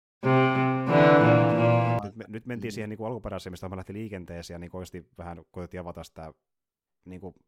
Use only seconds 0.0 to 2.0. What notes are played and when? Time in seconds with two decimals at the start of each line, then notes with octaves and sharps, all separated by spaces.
0.24 C3
0.88 D3 E3
1.22 A#2
1.54 A#2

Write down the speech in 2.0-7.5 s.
Nyt, me, nyt mentiin niin. siihen niin kuin alkuperäiseen, mistä mä lähti liikenteeseen ja niin oikeasti vähän koitettiin avata sitä niin kuin